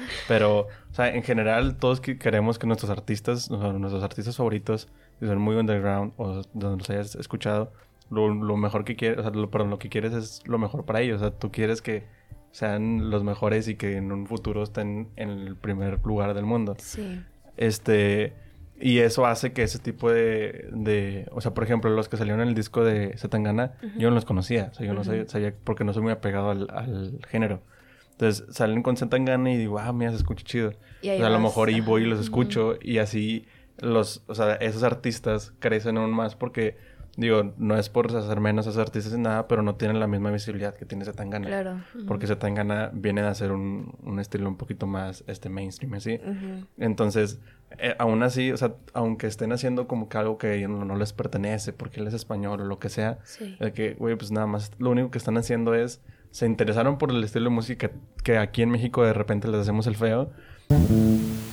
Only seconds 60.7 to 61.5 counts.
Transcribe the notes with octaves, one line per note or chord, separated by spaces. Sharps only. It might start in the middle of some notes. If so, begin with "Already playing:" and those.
D3
E2
G#2
A2